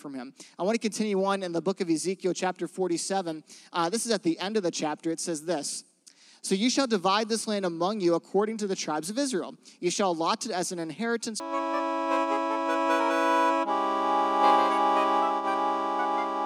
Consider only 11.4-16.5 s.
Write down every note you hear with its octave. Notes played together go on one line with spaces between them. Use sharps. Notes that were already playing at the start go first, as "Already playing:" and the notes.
Already playing: C#4 E4
C#5
D5
C5
G#4
A4
B4
B4
A#4
B4
G#3 C#4 E4 G4
C5
C5
C#5
D#5
E5
G5
F#5
F5